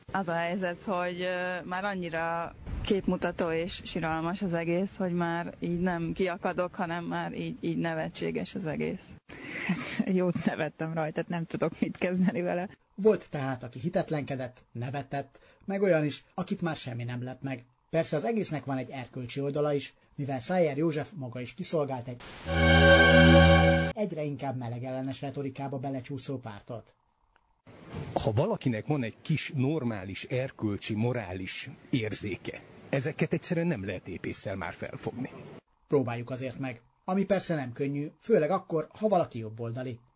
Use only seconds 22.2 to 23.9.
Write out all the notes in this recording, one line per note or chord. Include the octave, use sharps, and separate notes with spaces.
E2 C#5 F#5 G5 G6